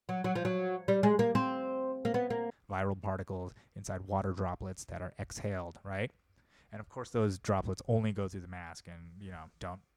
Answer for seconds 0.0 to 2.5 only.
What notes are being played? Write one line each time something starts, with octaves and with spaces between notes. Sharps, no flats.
F#3
F#3
F3
F#3
G3
G#3
A#3
C4
A#3
B3
A#3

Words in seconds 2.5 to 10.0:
viral particles inside water droplets that are exhaled, right? And of course those droplets only go through the mask and, you know, don't